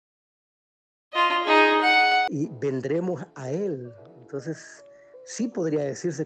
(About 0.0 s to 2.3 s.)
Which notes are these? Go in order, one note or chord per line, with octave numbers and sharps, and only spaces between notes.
F4 D#5
D#4 G#4
F#5